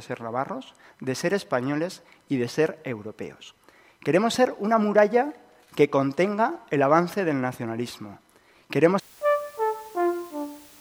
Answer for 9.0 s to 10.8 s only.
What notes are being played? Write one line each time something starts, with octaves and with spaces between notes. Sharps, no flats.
D5
A4
F4
D4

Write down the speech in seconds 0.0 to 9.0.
ser navarros, de ser españoles y de ser europeos. Queremos ser una muralla que contenga el avance del nacionalismo. Queremos